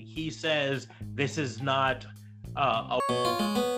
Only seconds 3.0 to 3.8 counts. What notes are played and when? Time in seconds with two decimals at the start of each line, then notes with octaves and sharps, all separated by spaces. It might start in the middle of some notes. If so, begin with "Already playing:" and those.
Already playing: C#5
3.09 B2
3.25 F4
3.39 G#3
3.56 B3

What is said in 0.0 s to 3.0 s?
he says this is not uh, a